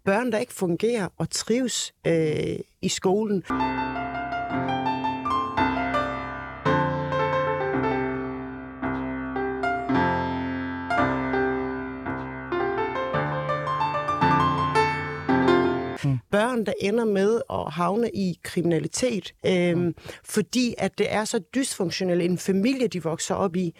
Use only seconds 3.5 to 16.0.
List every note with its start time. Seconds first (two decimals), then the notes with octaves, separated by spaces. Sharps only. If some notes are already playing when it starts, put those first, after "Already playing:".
Already playing: C2 C3 D6
3.60 A5
3.78 A5
3.95 F5
4.14 F5
4.32 F5
4.50 F2 C3 F5
4.68 G5
4.86 A5
5.04 A5
5.25 D6
5.30 C6
5.57 C2 C3 A5
5.76 F5
5.94 D5
6.65 F2 D3 C5
7.12 C5
7.19 A4
7.33 C5
7.47 A4
7.60 G4
7.73 C2 C3
7.83 A4
7.91 G4
8.82 C2 C3
9.36 G4
9.63 F5
9.89 C3
9.94 F2
10.90 F5
10.98 C2 C3 D5
11.33 G4
12.06 C2 C3
12.52 F4
12.60 G4
12.78 A4
12.95 C5
13.13 D2 D3 D5
13.32 C5
13.49 D5
13.67 C6
13.80 A5
13.94 D5
14.08 D6
14.21 F2 D3 A5
14.31 D6
14.40 C6
14.58 C6
14.75 A4
15.29 F2 C3 G4
15.42 G4
15.48 F4
15.65 F4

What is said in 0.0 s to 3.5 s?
Børn, der ikke fungerer og trives øh, i skolen.